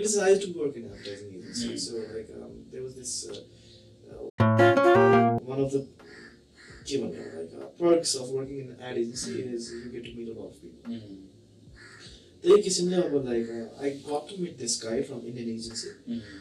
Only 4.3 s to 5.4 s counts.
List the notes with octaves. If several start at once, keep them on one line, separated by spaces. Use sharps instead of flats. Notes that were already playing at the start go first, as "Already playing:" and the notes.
A2
C#4 F4
C#4
F4
A#2 G4
A#3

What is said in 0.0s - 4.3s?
It is I used to work in advertising agency, Mm. so like um, there